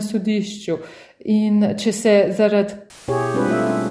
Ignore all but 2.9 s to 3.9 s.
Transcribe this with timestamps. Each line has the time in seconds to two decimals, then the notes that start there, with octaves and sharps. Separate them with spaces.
3.08 B2 E4 G4 G#4 C#5
3.34 G3 G#3 C4 D4 F4 B4
3.48 A3 F4 E5
3.70 C#4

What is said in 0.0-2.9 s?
sodišču. In če se zaradi